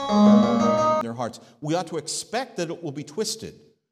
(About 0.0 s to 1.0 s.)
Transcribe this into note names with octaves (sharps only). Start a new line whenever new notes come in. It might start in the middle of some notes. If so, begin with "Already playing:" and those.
Already playing: C#4 C#5
G#3
A#2
A#2
D#4
D#4